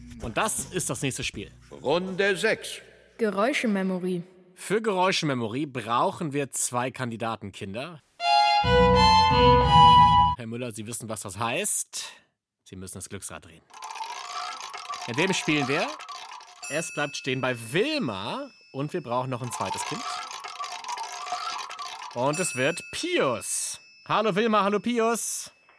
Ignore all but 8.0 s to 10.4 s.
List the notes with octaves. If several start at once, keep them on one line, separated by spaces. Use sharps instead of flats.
F5 G#5
B1 F2 B4
A5 C6
C2 F2 C3 B3
A1 D#2 G#5 B5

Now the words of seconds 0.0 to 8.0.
Und das ist das nächste Spiel. Runde 6. Geräuschememory. Für Geräuschememory brauchen wir zwei Kandidatenkinder.